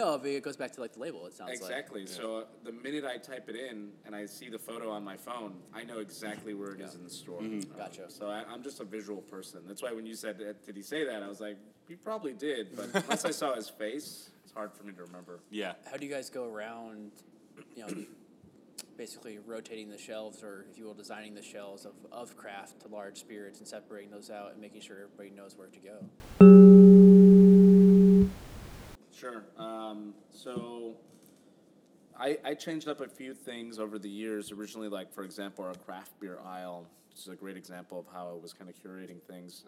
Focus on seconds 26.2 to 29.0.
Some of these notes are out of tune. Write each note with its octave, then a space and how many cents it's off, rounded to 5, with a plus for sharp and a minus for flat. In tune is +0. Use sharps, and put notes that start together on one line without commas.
F#3 +35 G4 +45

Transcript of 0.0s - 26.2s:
No, but it goes back to like the label. It sounds Exactly. So uh, the minute I type it in and I see the photo on my phone, I know exactly where it is in the store. Mm-hmm. Uh, Gotcha. So I, I'm just a visual person. That's why when you said, uh, "Did he say that?" I was like, "He probably did," but once I saw his face, it's hard for me to remember. Yeah. How do you guys go around, you know, basically rotating the shelves, or if you will, designing the shelves of, of craft to large spirits and separating those out and making sure everybody knows where to go?